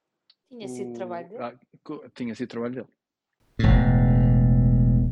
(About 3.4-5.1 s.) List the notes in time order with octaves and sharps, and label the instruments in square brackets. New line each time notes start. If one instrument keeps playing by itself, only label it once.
[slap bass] E1 A2